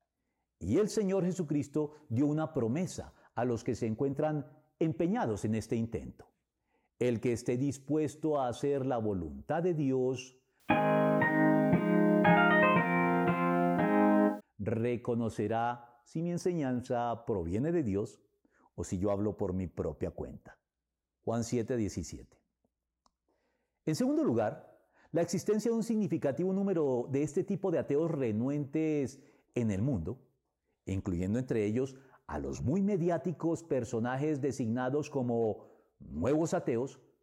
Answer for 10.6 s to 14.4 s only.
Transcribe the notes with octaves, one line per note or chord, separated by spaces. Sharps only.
D#3 G#3 C4 D#4 G#5
D#3 G#3 C4 D#4 A#5
F3 G#3 D#4
F3 G#3 D#4 G#5
F5
D#5
C5
F3 C4 F4 A#4
F3 C4 F4 C5
G#3 C4 D#4 G#4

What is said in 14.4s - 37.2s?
reconocerá si mi enseñanza proviene de Dios o si yo hablo por mi propia cuenta. Juan 7, 17. En segundo lugar, la existencia de un significativo número de este tipo de ateos renuentes en el mundo, incluyendo entre ellos a los muy mediáticos personajes designados como nuevos ateos,